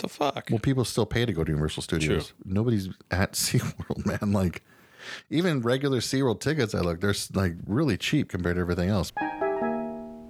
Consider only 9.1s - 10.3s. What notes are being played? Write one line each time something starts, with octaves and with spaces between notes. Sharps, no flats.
G#5
D#4 G5 A#5
G4 E5 G#5
A#5
A#3 E5 G#5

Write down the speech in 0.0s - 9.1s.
the fuck? Well, people still pay to go to Universal Studios. Nobody's at SeaWorld, man. Like, even regular SeaWorld tickets, I look, they're like really cheap compared to everything else,